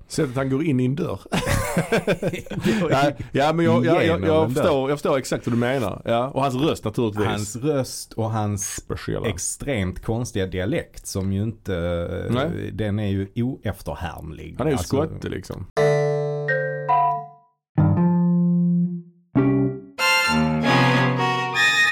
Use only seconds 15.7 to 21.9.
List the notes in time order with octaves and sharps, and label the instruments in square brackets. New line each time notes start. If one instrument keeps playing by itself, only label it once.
[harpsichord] D3 [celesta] E5 B6
[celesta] C5 G6 A#6
F5 F#5 B5
[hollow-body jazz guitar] G2 D#3
F3
C2 C#4 G4
[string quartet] C5 A5 F6
D#2
C3 F3 B3 C#4 D#5 G#5
F#4 A#4
G#5 D#6 A6 A#6